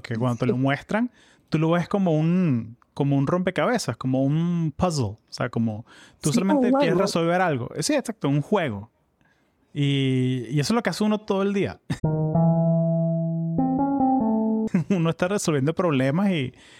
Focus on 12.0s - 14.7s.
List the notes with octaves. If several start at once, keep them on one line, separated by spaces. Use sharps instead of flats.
D#3
E3
C4
C#4
C4
A3